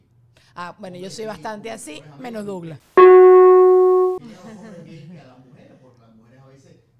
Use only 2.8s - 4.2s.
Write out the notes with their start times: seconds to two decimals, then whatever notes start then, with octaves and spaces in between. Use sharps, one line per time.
2.97 F#4